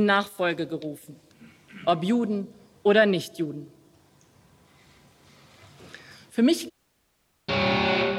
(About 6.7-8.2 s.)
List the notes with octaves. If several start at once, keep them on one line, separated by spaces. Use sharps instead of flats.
G3 C#5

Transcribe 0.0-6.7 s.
Nachfolge gerufen, ob Juden oder Nichtjuden. Für mich